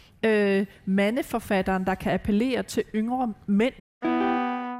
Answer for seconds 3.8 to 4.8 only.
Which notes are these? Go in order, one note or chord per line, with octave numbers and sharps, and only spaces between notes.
B3 E4
G4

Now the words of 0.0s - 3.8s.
øh, mandeforfatteren, der kan appellere til yngre mænd.